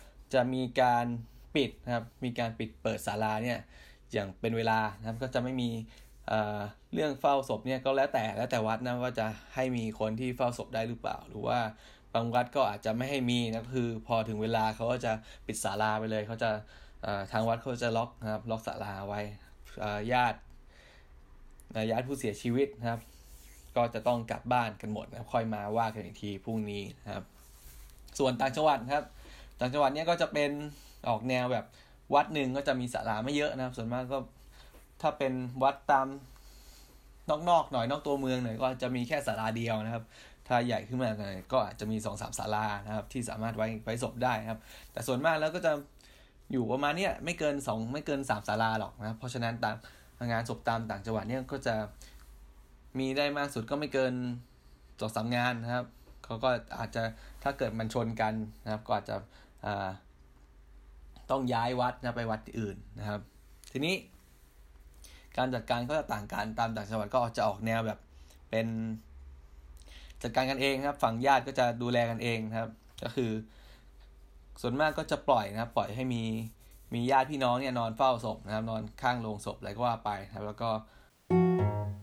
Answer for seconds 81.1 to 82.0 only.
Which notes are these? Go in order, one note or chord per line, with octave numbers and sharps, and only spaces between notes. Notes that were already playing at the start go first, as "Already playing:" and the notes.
F3 F#4
G#2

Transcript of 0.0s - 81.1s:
จะมีการปิดนะครับ มีการปิดเปิดศาลาเนี่ยอย่างเป็นเวลานะครับ ก็จะไม่มีเรื่องเฝ้าศพเนี่ยก็แล้วแต่แล้วแต่วัดนะว่าจะให้มีคนที่เฝ้าศพได้หรือเปล่า หรือว่าบางวัดก็อาจจะไม่ให้มีนะคือ พอถึงเวลาเขาก็จะปิดศาลาไปเลยเขาจะทางวัดเขาจะล็อกนะครับล็อกศาลาไว้ญาติญาติผู้เสียชีวิตนะครับก็จะต้องกลับบ้านกันหมดนะค่อยมาว่ากันอีกทีพรุ่งนี้นะครับส่วนต่างจังหวัดครับต่างจังหวัดเนี้ยก็จะเป็นออกแนวแบบวัดหนึ่งก็จะมีศาลาไม่เยอะนะครับ ส่วนมากก็ถ้าเป็นวัดตามนอกๆหน่อยนอกตัวเมืองหน่อยก็จะมีแค่ศาลาเดียวนะครับถ้าใหญ่ขึ้นมาหน่อยก็อาจจะมีสองสามศาลานะครับ ที่สามารถไว้ไว้ศพได้ครับแต่ส่วนมากแล้วก็จะอยู่ประมาณเนี้ยไม่เกินสองไม่เกินสามศาลาหรอกนะเพราะฉะนั้นตามงานศพตามต่างจังหวัดเนี้ยก็จะมีได้มากสุดก็ไม่เกินสองสามงานนะครับเขาก็อาจจะถ้าเกิดมันชนกันนะครับ ก็อาจจะต้องย้ายวัดนะไปวัดอื่นนะครับทีนี้การจัดการก็จะต่างกันตามต่างจังหวัดก็จะออกแนวแบบเป็นจัดการกันเองครับ ฝั่งญาติก็จะดูแลกันเองครับก็คือส่วนมากก็จะปล่อยนะครับ ปล่อยให้มีมีญาติพี่น้องเนี่ยนอนเฝ้าศพนะครับ นอนข้างโรงศพอะไรก็ว่าไปนะครับ แล้วก็